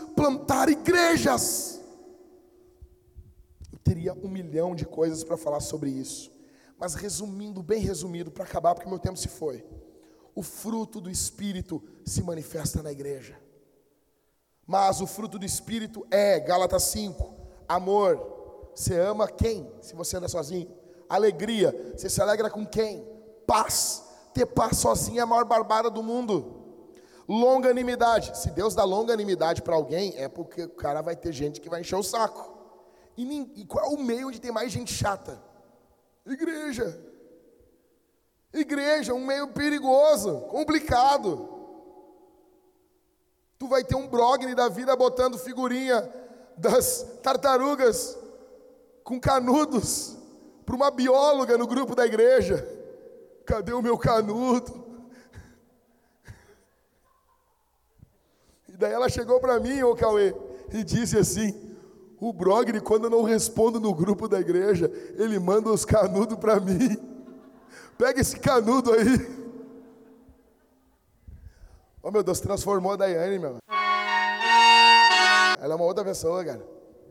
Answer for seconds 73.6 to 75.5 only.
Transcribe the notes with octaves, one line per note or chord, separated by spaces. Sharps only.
G#3 F#4 C#6
A#5
A#3 F#4 A#5
G#3 D#4 F#4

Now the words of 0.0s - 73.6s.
plantar igrejas. Teria um milhão de coisas para falar sobre isso, mas resumindo, bem resumido, para acabar, porque meu tempo se foi. O fruto do Espírito se manifesta na igreja. Mas o fruto do Espírito é, Gálatas 5, amor. Você ama quem? Se você anda sozinho. Alegria. Você se alegra com quem? Paz. Ter paz sozinho é a maior barbada do mundo. Longanimidade. Se Deus dá longanimidade para alguém, é porque o cara vai ter gente que vai encher o saco. E, e qual é o meio onde tem mais gente chata? Igreja. Igreja, um meio perigoso, complicado. Tu vai ter um Brogni da vida botando figurinha das tartarugas com canudos para uma bióloga no grupo da igreja. Cadê o meu canudo? E daí ela chegou para mim, ô Cauê, e disse assim: o Brogni, quando eu não respondo no grupo da igreja, ele manda os canudos para mim. Pega esse canudo aí. Oh meu Deus, transformou a Daiane, meu.